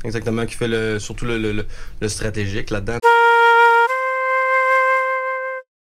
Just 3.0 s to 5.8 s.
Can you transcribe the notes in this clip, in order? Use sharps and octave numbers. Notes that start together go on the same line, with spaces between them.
A#4
C5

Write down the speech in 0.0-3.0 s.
Exactement, qui fait le, surtout le, le, le, le stratégique là-dedans.